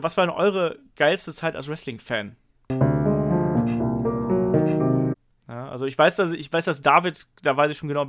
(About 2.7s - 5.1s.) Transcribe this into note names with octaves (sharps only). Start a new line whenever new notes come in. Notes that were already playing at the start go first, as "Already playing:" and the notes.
Already playing: C3
D2
G#3
F3
A#2
C2
A#3
F#3
D#3
C3